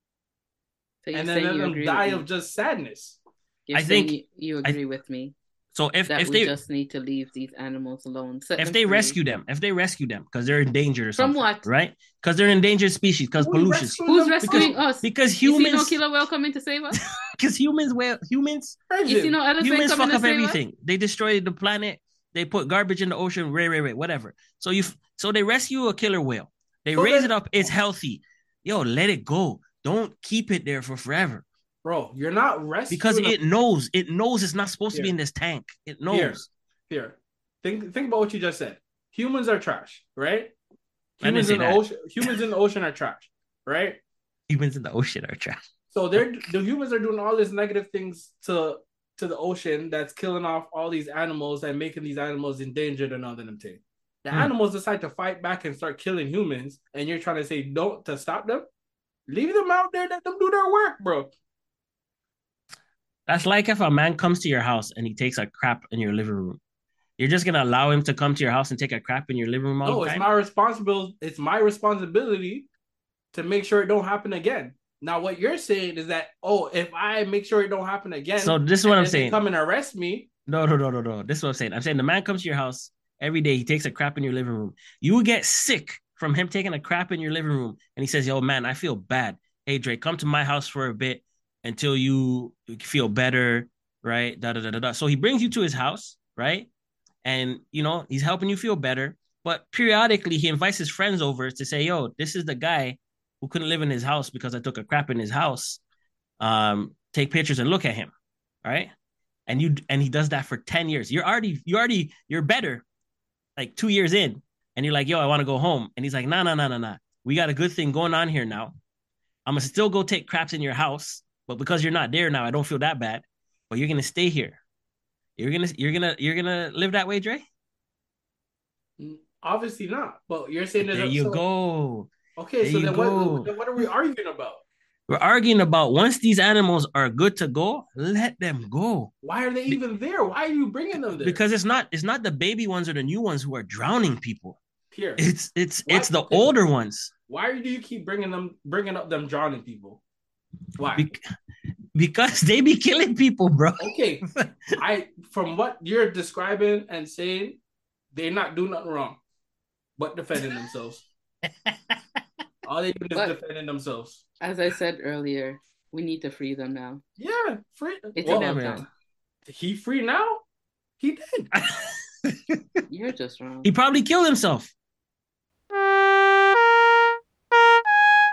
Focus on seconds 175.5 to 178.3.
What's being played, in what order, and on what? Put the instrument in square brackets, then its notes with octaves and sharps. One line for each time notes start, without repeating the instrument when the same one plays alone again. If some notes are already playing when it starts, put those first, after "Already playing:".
[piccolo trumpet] G4
A#4
A#4
G#5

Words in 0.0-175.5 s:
So you're and then saying let you them agree die of just sadness. You're I think- you, you I- agree with me So if that if we they just need to leave these animals alone. Set if they free. rescue them, if they rescue them because they're endangered or From something, what? right? Because they're endangered species because pollution. Who's them? rescuing us? Because humans. You see no humans, killer whale coming to save us? because humans, well, humans, You see no elephant humans coming fuck to up save everything. They destroy the planet. They put garbage in the ocean. Ray, ray, ray, whatever. So you, so they rescue a killer whale. They So raise then- it up. It's healthy. Yo, let it go. Don't keep it there for forever. bro, you're not rescuing because a- it knows it knows it's not supposed to be in this tank. It knows. here. Here. Think think about what you just said. Humans are trash, right? Humans in the that. ocean. Humans in the ocean are trash, right? Humans in the ocean are trash. So they're the humans are doing all these negative things to to the ocean that's killing off all these animals and making these animals endangered and all them things. The Hmm. animals decide to fight back and start killing humans, and you're trying to say don't to stop them. Leave them out there, let them do their work, bro. That's like if a man comes to your house and he takes a crap in your living room. You're just gonna allow him to come to your house and take a crap in your living room all No, it's my responsibility. It's my responsibility to make sure it don't happen again. Now, what you're saying is that oh, if I make sure it don't happen again, So this is what I'm saying. Come and arrest me. No, no, no, no, no. This is what I'm saying. I'm saying the man comes to your house every day. He takes a crap in your living room. You will get sick from him taking a crap in your living room, and he says, "Yo, man, I feel bad. Hey, Drake, come to my house for a bit until you feel better, right? Da da da da da." So he brings you to his house, right? And you know he's helping you feel better. But periodically, he invites his friends over to say, "Yo, this is the guy who couldn't live in his house because I took a crap in his house. Um, take pictures and look at him, right?" and you and he does that for 10 years you're already you already you're better like two years in and you're like yo i want to go home and he's like nah nah nah nah nah we got a good thing going on here now i'm gonna still go take craps in your house but because you're not there now i don't feel that bad but you're gonna stay here you're gonna you're gonna you're gonna live that way Dre? Obviously not. But you're saying there's there you so- go Okay, There so then what, then what are we arguing about? we're arguing about once these animals are good to go let them go Why are they even there? Why are you bringing them there? because it's not it's not the baby ones or the new ones who are drowning people here, it's it's What? it's the older ones why do you keep bringing them, bringing up them drowning people? Why? Bec- because they be killing people, bro. okay, I from what you're describing and saying, they're not doing nothing wrong, but defending themselves. All they do is But- defending themselves. As I said earlier, we need to free them now. Yeah, free. It's Well, about man. time. he free now? He did. You're just wrong. he probably killed himself.